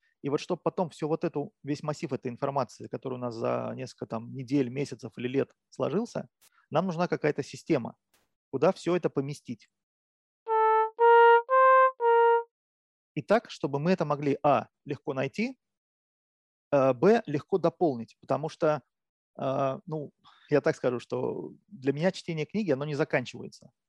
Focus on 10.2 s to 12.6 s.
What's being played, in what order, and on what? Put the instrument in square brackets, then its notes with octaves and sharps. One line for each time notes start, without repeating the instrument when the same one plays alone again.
[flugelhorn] A4
A#4
C5
A#4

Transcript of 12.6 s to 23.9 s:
И так, чтобы мы это могли, а, легко найти, а, б, легко дополнить, потому что, а, ну, я так скажу, что для меня чтение книги, оно не заканчивается